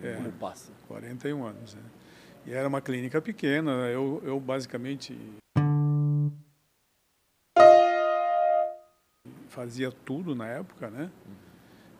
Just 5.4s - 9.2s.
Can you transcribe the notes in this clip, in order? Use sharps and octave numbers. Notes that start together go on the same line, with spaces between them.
D3
F4 D#5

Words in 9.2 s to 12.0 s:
fazia tudo na época, né? Uhum.